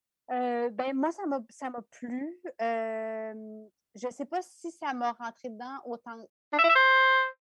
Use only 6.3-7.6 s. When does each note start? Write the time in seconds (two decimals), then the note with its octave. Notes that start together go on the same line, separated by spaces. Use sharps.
6.53 D4
6.59 E5
6.64 E4
6.70 E5
6.75 C5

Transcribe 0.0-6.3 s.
Euh, ben, moi, ça m'a, plu. Je ne sais pas si ça m'a rentré dedans autant.